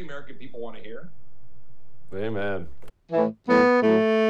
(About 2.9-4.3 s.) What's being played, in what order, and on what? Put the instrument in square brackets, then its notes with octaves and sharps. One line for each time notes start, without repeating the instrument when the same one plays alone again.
[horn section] A2 E3
A2 F#3 B3
A2 F#3 A3